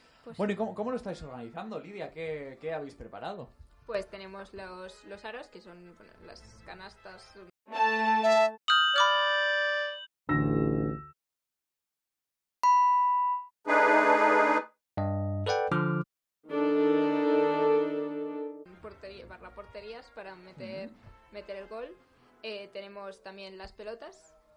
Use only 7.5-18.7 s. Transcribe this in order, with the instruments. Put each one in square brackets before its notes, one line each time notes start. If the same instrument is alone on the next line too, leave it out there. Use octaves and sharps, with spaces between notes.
[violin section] A3 A5
[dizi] E5
[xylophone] D#6 F6 [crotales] G6 F#7
[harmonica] D5 [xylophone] B5 D6 F6
[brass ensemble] A1 [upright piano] D2 E6 A#6
[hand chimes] B5
[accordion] A3 D4 D#4 G#4 B4
[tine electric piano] G2 D#5
A4 B4 D5 F#5 G5
D3 F3 D6 F6
[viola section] D#3 D4 A4